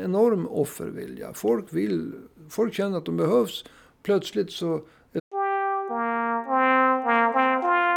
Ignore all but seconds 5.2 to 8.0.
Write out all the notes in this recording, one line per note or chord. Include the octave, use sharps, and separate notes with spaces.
G4
A#3
C4
A#3
C4
F4